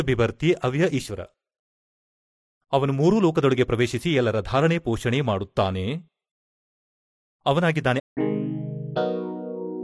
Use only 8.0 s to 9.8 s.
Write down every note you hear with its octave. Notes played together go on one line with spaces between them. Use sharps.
C3 D#3 G#3
F#3 B3 D#4 F#4 A#4